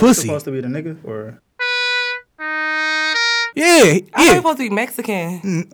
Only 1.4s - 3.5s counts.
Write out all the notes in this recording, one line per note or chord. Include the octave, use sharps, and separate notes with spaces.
B4
D#4
A#4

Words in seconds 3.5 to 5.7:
yeah, I thought was yeah, supposed to be Mexican.